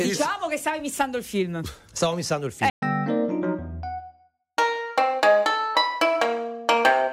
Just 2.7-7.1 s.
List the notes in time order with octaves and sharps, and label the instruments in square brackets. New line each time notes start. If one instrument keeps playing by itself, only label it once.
[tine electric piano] D3 G3 B3 G5 E6 A#6
A#3 C4 D#4 A#4 C5 D5
F#3 D4 D#4 F4
F3 F#3 D#4
E2
F#5
[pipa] A#4
C4
G#3
A4
B5
E4
A#3
A#3
C3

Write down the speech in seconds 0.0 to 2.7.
Diciamo che stavi missando il film. stavo missando il film.